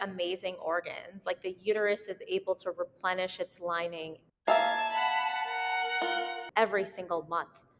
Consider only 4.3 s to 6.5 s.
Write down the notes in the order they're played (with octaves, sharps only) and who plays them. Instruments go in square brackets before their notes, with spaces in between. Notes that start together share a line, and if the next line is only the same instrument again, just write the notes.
[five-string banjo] A#3 E5 F5 [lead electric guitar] A5 [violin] G#6
[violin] F#5 B5
A#4 F#5
[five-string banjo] F4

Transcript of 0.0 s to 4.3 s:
amazing organs. Like the uterus is able to replenish its lining